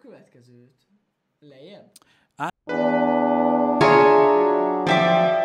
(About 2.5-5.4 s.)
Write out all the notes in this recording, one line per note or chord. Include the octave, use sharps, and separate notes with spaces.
E2 D4 B4
F4 G#4 C#5 E5 A#5 C#7
F#3
F3 D5 E5 G5 D6 B6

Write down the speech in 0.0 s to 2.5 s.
következőt? Lejjebb? Á,